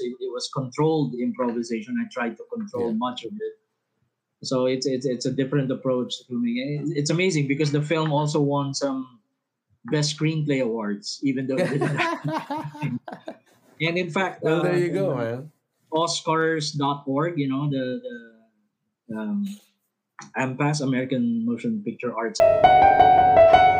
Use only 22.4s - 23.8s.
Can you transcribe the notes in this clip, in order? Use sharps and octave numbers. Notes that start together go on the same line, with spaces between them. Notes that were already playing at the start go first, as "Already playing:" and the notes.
Already playing: D#5 E5
F#5
G5
F#5
F#5
E5
F#5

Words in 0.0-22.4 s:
it, it was controlled improvisation. I tried to control Yeah. much of it, So it's it's it's a different approach to filming. It's, amazing because the film also won some best screenplay awards, even though. It didn't and in fact, Well, there uh, you go, man. Oscars.org, you know the the um, AMPAS, American Motion Picture Arts